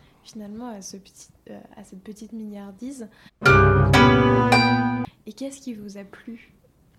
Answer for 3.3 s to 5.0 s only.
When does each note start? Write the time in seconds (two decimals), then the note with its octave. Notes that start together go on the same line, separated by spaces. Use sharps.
3.46 C2 G2 C#3 G4 F6 F#6
3.93 A#2 B3 C#4 G4 B4
4.52 G5